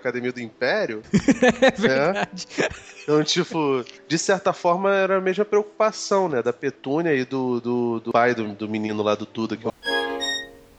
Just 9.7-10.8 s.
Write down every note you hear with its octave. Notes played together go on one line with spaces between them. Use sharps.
A#3 C#4 F4 G#4 G#6
A#6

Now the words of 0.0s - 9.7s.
academia do Império. é verdade. É. Então, tipo, de certa forma era a mesma preocupação, né? Da Petúnia e do, do, do pai do, do, menino lá do Tuda, que Bom,